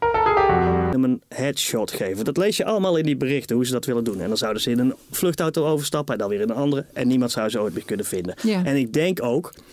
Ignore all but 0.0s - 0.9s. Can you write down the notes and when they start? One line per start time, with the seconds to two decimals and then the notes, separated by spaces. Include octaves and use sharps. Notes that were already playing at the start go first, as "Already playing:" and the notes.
0.02 A#4
0.14 A4
0.26 G#4
0.37 G4
0.49 F2 F#4
0.67 G3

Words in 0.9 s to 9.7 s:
hem een headshot geven. Dat lees je allemaal in die berichten hoe ze dat willen doen. En dan zouden ze in een vluchtauto overstappen en dan weer in een andere. En niemand zou ze ooit meer kunnen vinden. Ja. En ik denk ook